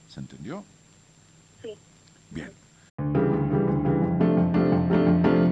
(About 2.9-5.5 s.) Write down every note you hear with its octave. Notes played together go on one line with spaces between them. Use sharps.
D2
C#3 E3 G3
D2
C#3 E3 G3
D2
C#3 E3 G3
F2
C3 F3 A3 D4
F2
C3 F3 A3 D4
F2
C3 F3 A3 D4
F2
C3 F3 A3 D4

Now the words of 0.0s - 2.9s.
¿Se entendió? Sí. Bien.